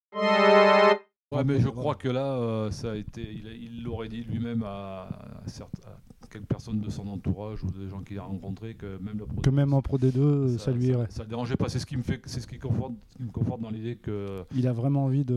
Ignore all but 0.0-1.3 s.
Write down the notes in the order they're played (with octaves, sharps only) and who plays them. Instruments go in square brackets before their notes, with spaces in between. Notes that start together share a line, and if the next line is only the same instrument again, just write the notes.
[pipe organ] G3 G#3 A4 D#5 C6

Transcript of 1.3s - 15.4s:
Ouais, un mais je crois que là, euh, ça a été, il l'aurait dit lui-même à, à certes- à quelques personnes de son entourage ou des gens qu'il a rencontrés que même le que même en Pro D2, ça, lui irait. Ça, le dérangeait pas. C'est ce qui me fait, c'est ce qui conforte, qui me conforte dans l'idée que Il a vraiment envie de.